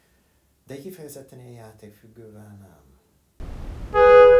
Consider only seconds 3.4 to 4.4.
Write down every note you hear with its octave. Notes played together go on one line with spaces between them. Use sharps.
G#4 B4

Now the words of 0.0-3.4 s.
De kifejezetten ilyen játékfüggővel nem.